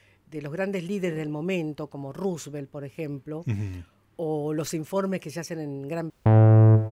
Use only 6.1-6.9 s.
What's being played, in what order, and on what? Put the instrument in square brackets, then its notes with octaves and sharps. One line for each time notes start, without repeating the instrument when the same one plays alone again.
[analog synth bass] A2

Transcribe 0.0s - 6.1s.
de los grandes líderes del momento, como Roosevelt, por ejemplo, o los informes que se hacen en Gran